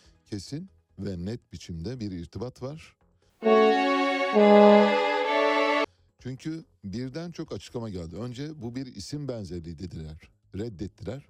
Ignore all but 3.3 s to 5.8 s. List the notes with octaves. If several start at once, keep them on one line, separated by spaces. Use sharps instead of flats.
A3 C#4 F#4 C#5
G#3 D4 G#4 B4
D4 A4 C#5 E5